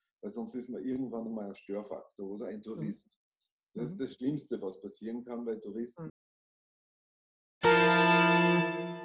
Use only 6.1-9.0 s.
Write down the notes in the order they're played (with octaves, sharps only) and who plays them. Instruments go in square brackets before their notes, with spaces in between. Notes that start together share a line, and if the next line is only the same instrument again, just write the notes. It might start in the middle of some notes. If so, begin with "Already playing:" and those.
[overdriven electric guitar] F3 [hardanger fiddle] E4 A5 [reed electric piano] A#4